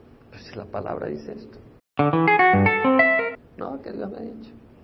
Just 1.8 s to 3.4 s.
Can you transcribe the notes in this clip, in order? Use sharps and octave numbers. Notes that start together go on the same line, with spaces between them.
D3
E3
G#4
F#4
G2
A4
C4
E5
A#4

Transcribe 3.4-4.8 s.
No, que Dios me ha dicho.